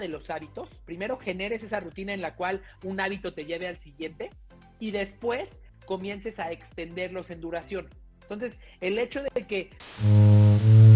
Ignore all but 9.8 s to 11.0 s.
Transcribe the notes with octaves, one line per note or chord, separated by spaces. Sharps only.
G#2
A2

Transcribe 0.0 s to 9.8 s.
de los hábitos, primero generes esa rutina en la cual un hábito te lleve al siguiente y después comiences a extenderlos en duración. Entonces, el hecho de que